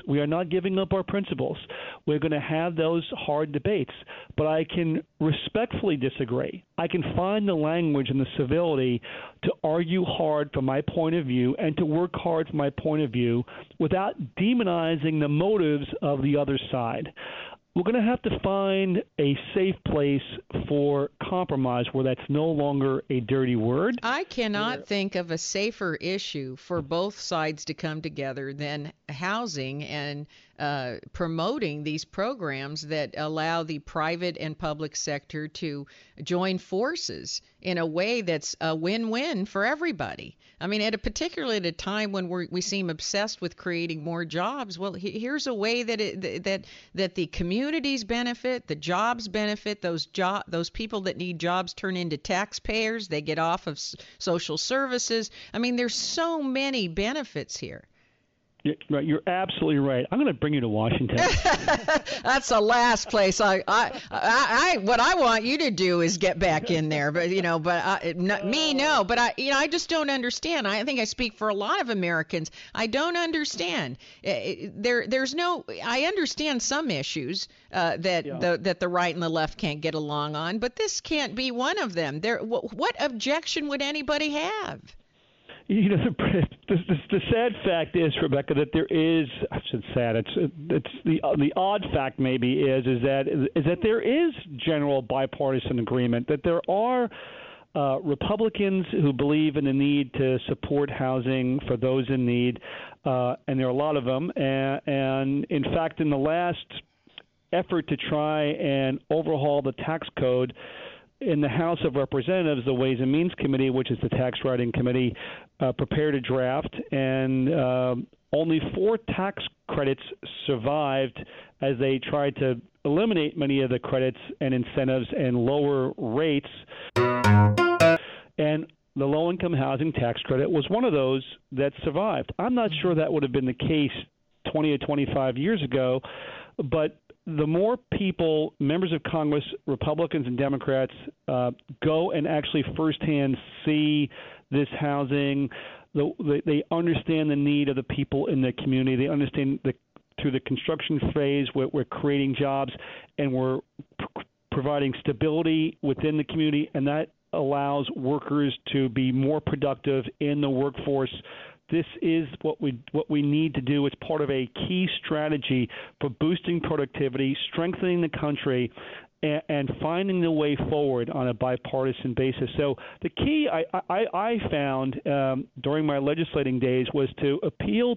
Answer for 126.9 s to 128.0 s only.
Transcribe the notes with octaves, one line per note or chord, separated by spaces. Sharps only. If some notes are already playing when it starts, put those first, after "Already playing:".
B2
G#2
F4
E3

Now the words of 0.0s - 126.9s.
We are not giving up our principles. We're going to have those hard debates. But I can respectfully disagree. I can find the language and the civility to argue hard from my point of view and to work hard from my point of view without demonizing the motives of the other side we're going to have to find a safe place for compromise where that's no longer a dirty word. I cannot yeah. think of a safer issue for both sides to come together than housing and uh, promoting these programs that allow the private and public sector to join forces in a way that's a win-win for everybody. I mean, at a particularly at a time when we we seem obsessed with creating more jobs. Well, here's a way that it, that that the communities benefit, the jobs benefit, those job those people that need jobs turn into taxpayers. They get off of social services. I mean, there's so many benefits here. Right, you're absolutely right. I'm going to bring you to Washington. That's the last place I, I, I, I, what I want you to do is get back in there. But you know, but I, not, me, no. But I, you know, I just don't understand. I think I speak for a lot of Americans. I don't understand. There, there's no. I understand some issues uh, that yeah. the that the right and the left can't get along on, but this can't be one of them. There, what, what objection would anybody have? You know the, the, the sad fact is Rebecca that there is I should sad it's it's the the odd fact maybe is is that is that there is general bipartisan agreement that there are uh, Republicans who believe in the need to support housing for those in need, uh, and there are a lot of them. And, and in fact, in the last effort to try and overhaul the tax code, in the House of Representatives, the Ways and Means Committee, which is the tax writing committee, uh, prepared a draft, and uh, only four tax credits survived as they tried to eliminate many of the credits and incentives and lower rates.